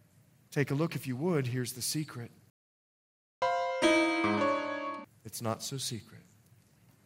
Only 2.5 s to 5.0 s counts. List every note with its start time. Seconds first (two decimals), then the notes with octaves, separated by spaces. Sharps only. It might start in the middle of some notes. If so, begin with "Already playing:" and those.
3.42 C5 F5 B5
3.82 D#4 E4
4.24 G#2 D6
4.37 D4 C#5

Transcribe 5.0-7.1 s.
it's not so secret.